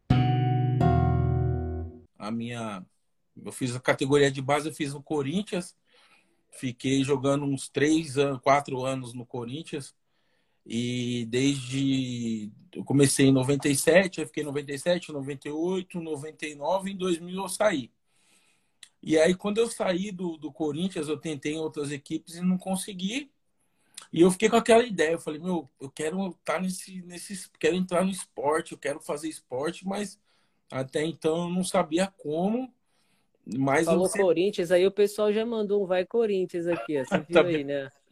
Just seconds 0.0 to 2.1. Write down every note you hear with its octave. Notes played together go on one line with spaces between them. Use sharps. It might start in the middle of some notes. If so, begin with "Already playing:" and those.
B2 D3 D#3 F#5
E2 F#4 F5